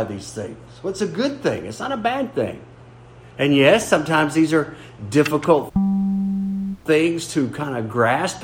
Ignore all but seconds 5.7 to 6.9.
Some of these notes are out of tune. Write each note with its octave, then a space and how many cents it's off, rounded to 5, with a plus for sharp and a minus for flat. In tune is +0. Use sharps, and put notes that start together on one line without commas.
G3 -10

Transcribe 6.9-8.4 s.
things to kind of grasp